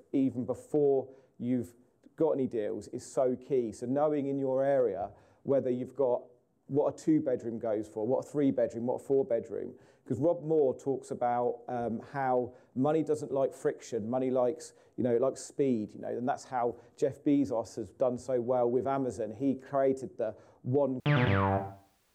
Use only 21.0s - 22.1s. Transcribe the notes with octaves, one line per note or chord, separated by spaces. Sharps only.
D3
B2
G2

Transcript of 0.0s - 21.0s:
even before you've got any deals is so key. So knowing in your area whether you've got what a two bedroom goes for, what a three bedroom, what a four bedroom. Because Rob Moore talks about um, how money doesn't like friction, money likes, you know, likes speed, you know, and that's how Jeff Bezos has done so well with Amazon. He created the one